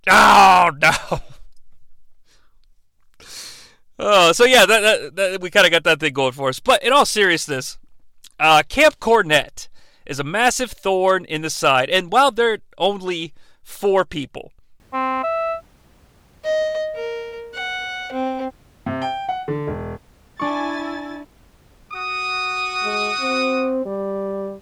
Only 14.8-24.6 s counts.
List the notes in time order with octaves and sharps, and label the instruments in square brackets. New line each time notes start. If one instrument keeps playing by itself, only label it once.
[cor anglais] C4
E5
[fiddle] D#5
A#4
F#5
C4
[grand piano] C3
G5
F#5
D3
E1
[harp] D4 C#6 [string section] E4 G#5 A6
[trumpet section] F#4 D#6
[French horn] G#3
C4
G3